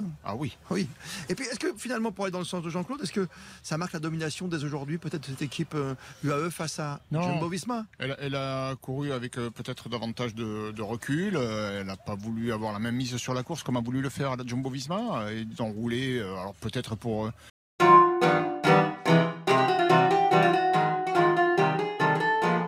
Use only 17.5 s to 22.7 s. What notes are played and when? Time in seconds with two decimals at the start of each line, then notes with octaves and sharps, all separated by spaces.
17.80 G#2 D#3 F#3 F4
18.21 G2 D#3 G3 B3
18.64 G2 D#3 G3 B3
19.05 C3 E3 G#3
19.47 C3 E3 G#3 G4
19.58 G4
19.68 F#4
19.79 F4
19.89 C3 E3 G3 F#4
20.11 G4
20.31 C3 E3 G3 F#4
20.42 F4
20.53 F#4
20.73 G#2 D#3 G#3
21.07 F#4
21.15 G#2 D#3 G#3 F4
21.37 F4
21.57 C3 D#3 G3 G4
21.79 G#4
22.00 C3 D#3 G3 A4
22.15 G#4
22.20 A4
22.42 A#2 F3 G#3 B3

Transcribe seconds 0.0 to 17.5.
hein. Ah oui. Oui. Et puis, est-ce que finalement, pour aller dans le sens de Jean-Claude, est-ce que ça marque la domination dès aujourd'hui, peut-être de cette équipe euh, UAE face à. Jumbo-Visma Elle, elle a couru avec euh, peut-être davantage de, de recul. euh, elle n'a pas voulu avoir la même mise sur la course comme a voulu le faire la Jumbo-Visma. Euh, Ils ont roulé, euh, alors peut-être pour euh,